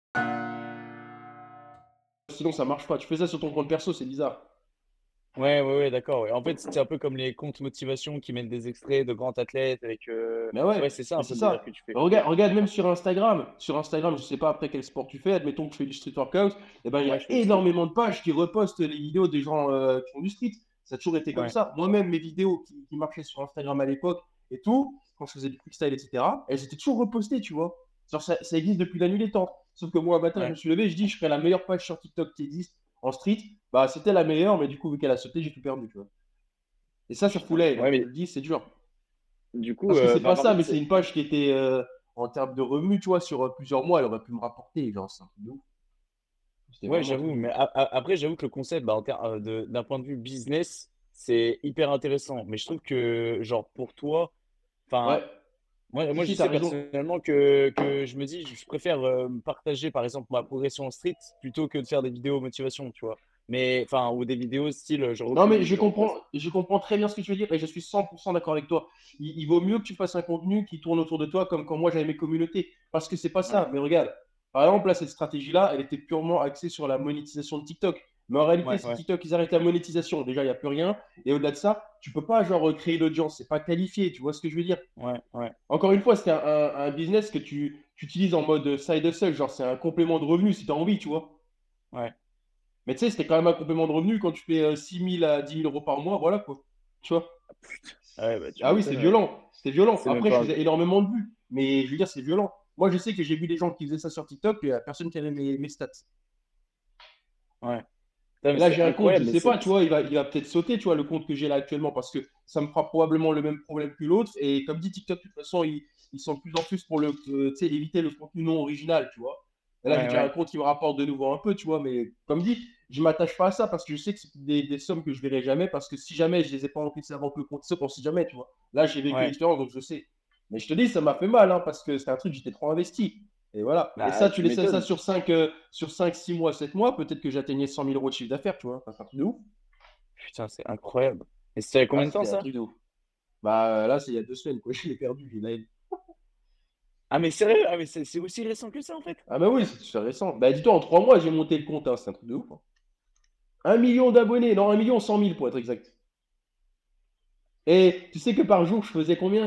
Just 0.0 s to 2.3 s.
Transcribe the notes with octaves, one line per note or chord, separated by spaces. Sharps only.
A#2 D3 F#5 F#6